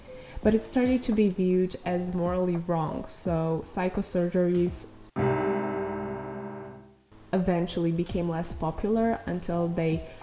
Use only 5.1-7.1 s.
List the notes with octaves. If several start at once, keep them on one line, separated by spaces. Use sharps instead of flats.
C2 G#2 C3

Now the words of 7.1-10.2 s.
eventually became less popular until they